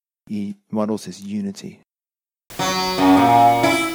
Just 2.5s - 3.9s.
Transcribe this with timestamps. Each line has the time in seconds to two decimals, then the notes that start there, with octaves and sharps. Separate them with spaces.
2.59 F#3
2.98 F#2
3.17 A#2
3.63 E4